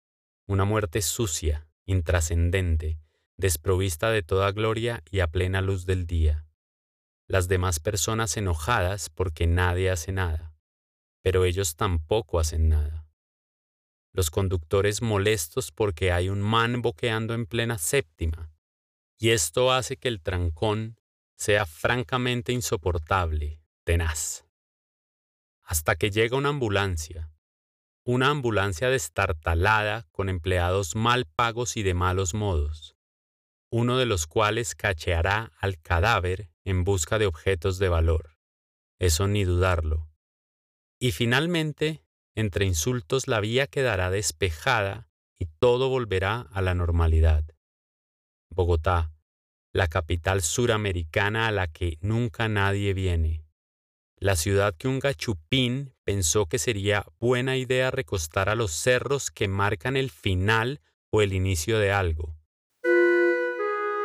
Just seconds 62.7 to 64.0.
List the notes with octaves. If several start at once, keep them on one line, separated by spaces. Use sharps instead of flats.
F4 B4
G#4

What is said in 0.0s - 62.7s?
Una muerte sucia, intrascendente, desprovista de toda gloria y a plena luz del día. Las demás personas enojadas porque nadie hace nada, pero ellos tampoco hacen nada. Los conductores molestos porque hay un man boqueando en plena séptima, y esto hace que el trancón sea francamente insoportable, tenaz. Hasta que llega una ambulancia, una ambulancia destartalada con empleados mal pagos y de malos modos uno de los cuales cacheará al cadáver en busca de objetos de valor. Eso ni dudarlo. Y finalmente, entre insultos la vía quedará despejada y todo volverá a la normalidad. Bogotá, la capital suramericana a la que nunca nadie viene. La ciudad que un gachupín pensó que sería buena idea recostar a los cerros que marcan el final o el inicio de algo